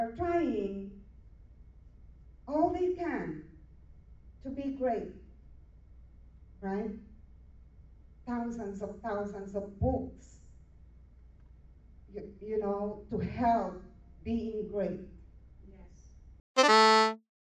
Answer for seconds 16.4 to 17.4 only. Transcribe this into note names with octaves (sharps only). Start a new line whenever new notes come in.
C4
D4
A3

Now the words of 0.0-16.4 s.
are trying all they can to be great, right? Thousands of thousands of books you, you know, to help being great. Yes.